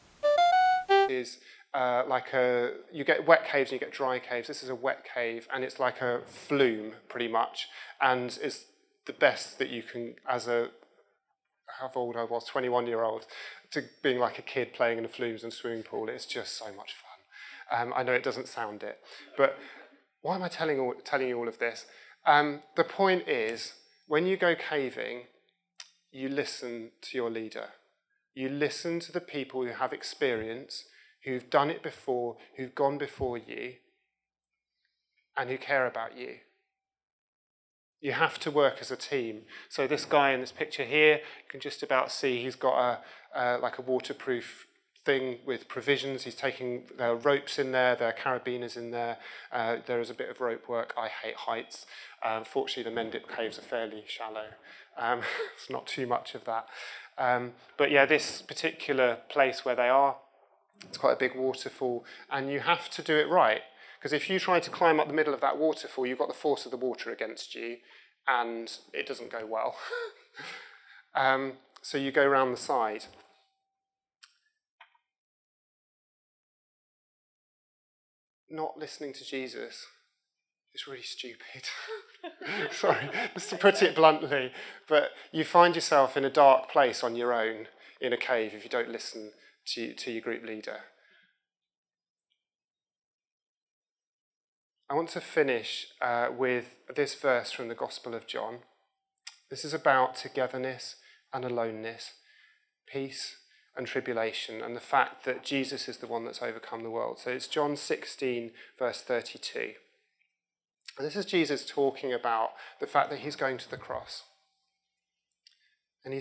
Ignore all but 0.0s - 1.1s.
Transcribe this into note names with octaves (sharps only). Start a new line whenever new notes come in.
D5
F5
F#5
G4